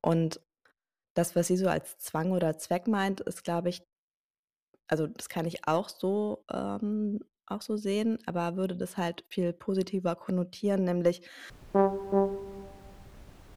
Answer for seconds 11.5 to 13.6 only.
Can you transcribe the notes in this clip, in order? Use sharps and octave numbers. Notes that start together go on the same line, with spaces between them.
G3
G3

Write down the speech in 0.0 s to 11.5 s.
Und das, was sie so als Zwang oder Zweck meint, ist, glaube ich, also das kann ich auch so ähm, auch so sehen, aber würde das halt viel positiver konnotieren, nämlich,